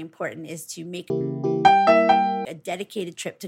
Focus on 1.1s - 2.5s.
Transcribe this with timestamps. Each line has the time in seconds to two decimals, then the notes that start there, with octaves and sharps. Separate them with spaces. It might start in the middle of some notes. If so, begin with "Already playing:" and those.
Already playing: C#3 E3 A#3 E4 G4
1.21 C#3
1.44 E3 A#3 E4 G4
1.65 G3 G5
1.87 A#3 E4 A#4 E5
2.09 G3 G5